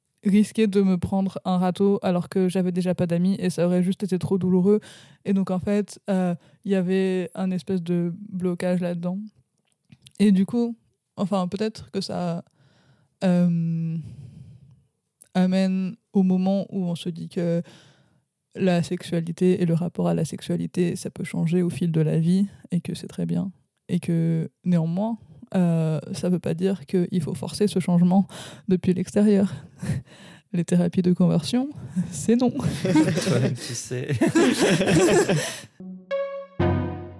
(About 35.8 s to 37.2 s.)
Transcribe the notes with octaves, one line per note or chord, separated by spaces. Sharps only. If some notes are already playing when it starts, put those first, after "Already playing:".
Already playing: F#3
C#5
F#2 C#3 F3 B3 D#4